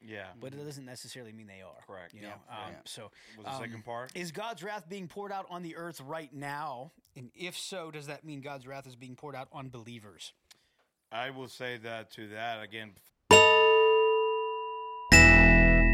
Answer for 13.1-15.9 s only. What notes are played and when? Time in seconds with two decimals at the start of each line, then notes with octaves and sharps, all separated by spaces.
13.31 A4 D#5 B5 F7
15.12 E1 E3 D4 A#6 B6 E7